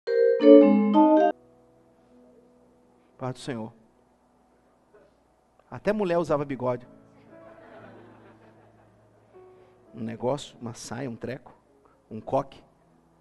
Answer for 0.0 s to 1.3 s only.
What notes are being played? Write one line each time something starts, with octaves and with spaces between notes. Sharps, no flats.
G4 A#4 C5
A#3 D4 A4 C#5
G#3 C4
D#4 D#5 A5
G4 F5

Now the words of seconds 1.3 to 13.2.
Pai do Senhor. Até mulher usava bigode. Um negócio, uma saia, um treco, um coque.